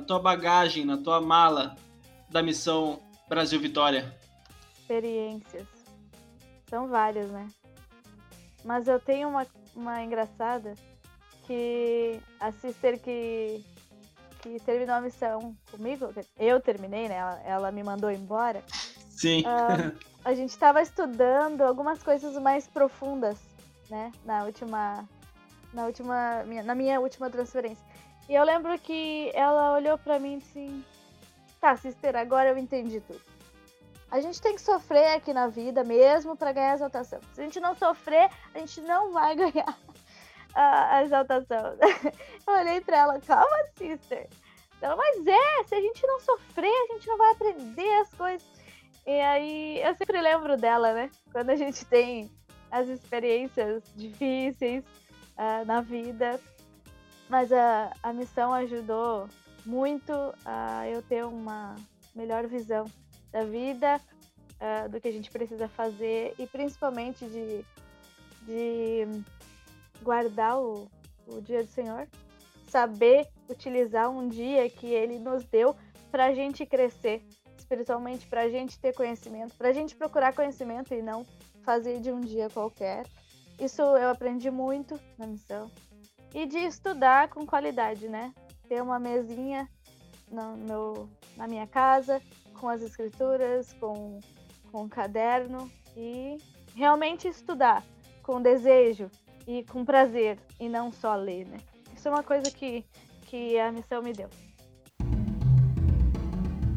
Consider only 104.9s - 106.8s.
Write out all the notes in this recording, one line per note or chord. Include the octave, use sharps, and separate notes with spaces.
A#1
G#3
E3
C3
D#2
E2
B1
D2
E3
F#3
D2
A2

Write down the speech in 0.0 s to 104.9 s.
tua bagagem, na tua mala da missão Brasil Vitória? Experiências. São várias, né? Mas eu tenho uma, uma engraçada que a sister que que terminou a missão comigo, eu terminei, né? Ela, ela me mandou embora. Sim. Uh, a gente estava estudando algumas coisas mais profundas, né? Na última, na última, na minha última transferência. E eu lembro que ela olhou para mim assim, tá, sister, agora eu entendi tudo. A gente tem que sofrer aqui na vida mesmo para ganhar exaltação. Se a gente não sofrer, a gente não vai ganhar a, a exaltação. Eu olhei para ela, calma, sister. Ela, mas é, se a gente não sofrer, a gente não vai aprender as coisas. E aí eu sempre lembro dela, né? Quando a gente tem as experiências difíceis uh, na vida. Mas a, a missão ajudou muito a eu ter uma melhor visão da vida, uh, do que a gente precisa fazer e principalmente de, de guardar o, o dia do Senhor, saber utilizar um dia que Ele nos deu para a gente crescer espiritualmente, para a gente ter conhecimento, para a gente procurar conhecimento e não fazer de um dia qualquer. Isso eu aprendi muito na missão. E de estudar com qualidade, né? Ter uma mesinha no meu, na minha casa, com as escrituras, com, com um caderno e realmente estudar com desejo e com prazer e não só ler, né? Isso é uma coisa que, que a missão me deu.